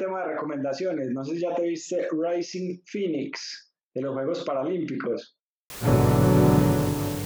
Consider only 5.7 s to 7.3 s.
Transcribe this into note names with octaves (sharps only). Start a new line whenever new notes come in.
G#1 G2 B2 D3 E3 F#3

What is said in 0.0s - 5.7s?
tema de recomendaciones, no sé si ya te viste Rising Phoenix de los Juegos Paralímpicos.